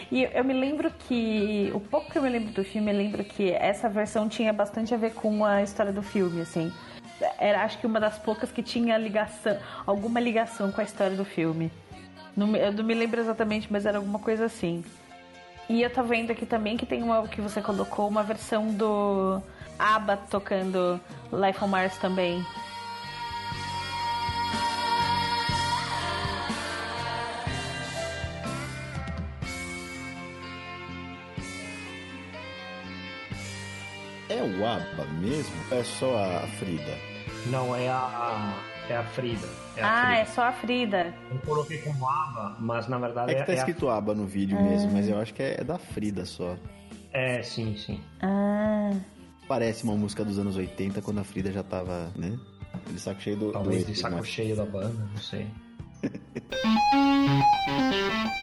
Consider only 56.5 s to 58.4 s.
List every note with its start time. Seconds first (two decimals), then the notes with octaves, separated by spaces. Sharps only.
56.53 C5
56.65 A3
56.76 G#5
56.92 C#4
57.27 C#3
57.41 G#5
57.54 G5
57.68 C#3
57.79 C4
57.91 G3
58.09 A3
58.26 G5